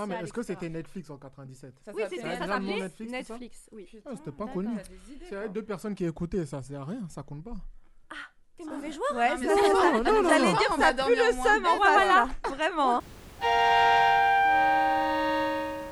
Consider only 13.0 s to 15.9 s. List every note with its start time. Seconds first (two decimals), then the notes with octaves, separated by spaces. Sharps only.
13.42 A#4 F5 G5
14.46 D#4 C#5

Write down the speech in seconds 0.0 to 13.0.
Non, mais est-ce que c'était Netflix en 97 Ça Oui, c'était Netflix, Netflix, oui. Ah, c'était pas connu. avait deux personnes qui écoutaient, ça sert à rien, ça compte pas. T'es mauvais joueur Ouais, Non, mais ça- c'est- ça- non, non, J'allais non. dire, On pue dormir le moins seum en face. voilà. Vraiment.